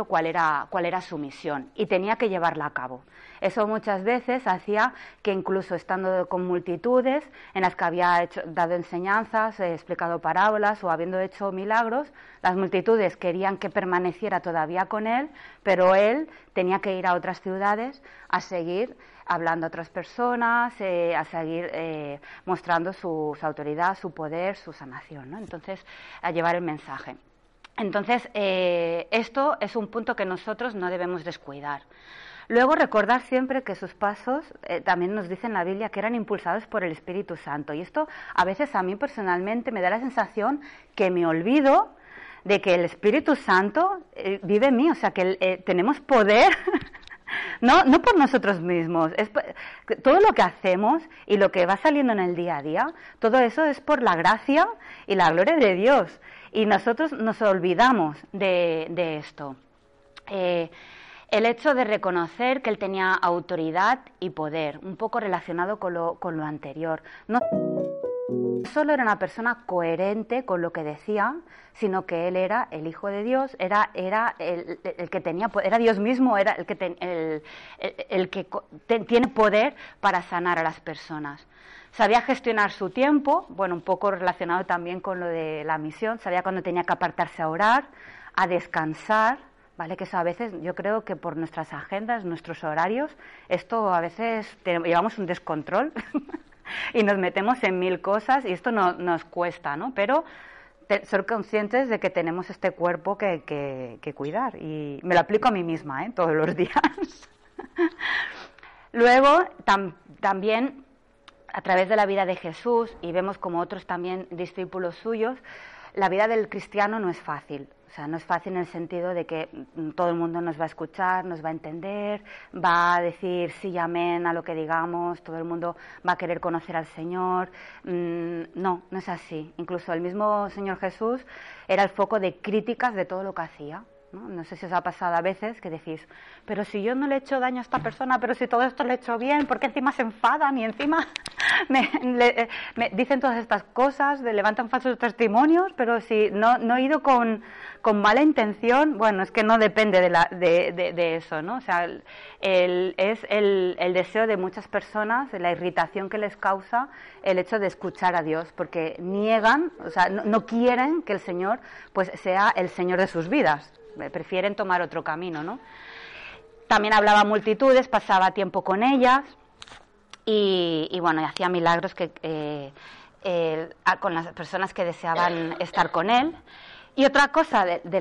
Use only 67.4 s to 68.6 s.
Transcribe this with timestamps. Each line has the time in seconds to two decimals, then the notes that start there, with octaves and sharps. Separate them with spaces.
67.41 E5
67.51 D#3 F#3 B3 D#5
67.77 C#5
68.03 B4
68.29 B2 G#3 B3 F#4
68.44 A#4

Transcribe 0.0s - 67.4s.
cuál era, cuál era su misión y tenía que llevarla a cabo. Eso muchas veces hacía que incluso estando con multitudes en las que había hecho, dado enseñanzas, eh, explicado parábolas o habiendo hecho milagros, las multitudes querían que permaneciera todavía con él, pero él tenía que ir a otras ciudades a seguir hablando a otras personas, eh, a seguir eh, mostrando su, autoridad, su poder, su sanación, ¿no? Entonces, a llevar el mensaje. Entonces, eh, esto es un punto que nosotros no debemos descuidar. Luego, recordar siempre que sus pasos, también nos dice en la Biblia, que eran impulsados por el Espíritu Santo. Y esto a veces a mí personalmente me da la sensación que me olvido de que el Espíritu Santo vive en mí, o sea, que tenemos poder No, no por nosotros mismos. Es todo lo que hacemos y lo que va saliendo en el día a día, todo eso es por la gracia y la gloria de Dios. Y nosotros nos olvidamos de, de esto. Eh, el hecho de reconocer que él tenía autoridad y poder, un poco relacionado con lo, con lo, anterior. No